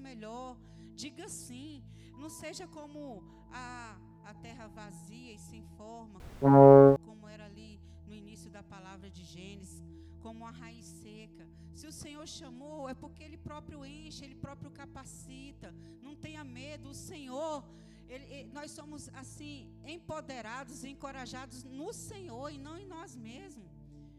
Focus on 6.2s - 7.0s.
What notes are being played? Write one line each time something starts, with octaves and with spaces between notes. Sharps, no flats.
C#3